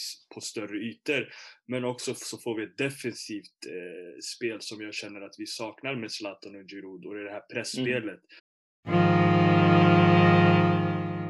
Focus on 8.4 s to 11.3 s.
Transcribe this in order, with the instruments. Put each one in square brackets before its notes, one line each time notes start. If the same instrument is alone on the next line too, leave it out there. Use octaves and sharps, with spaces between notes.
[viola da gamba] G#2 D#3 F3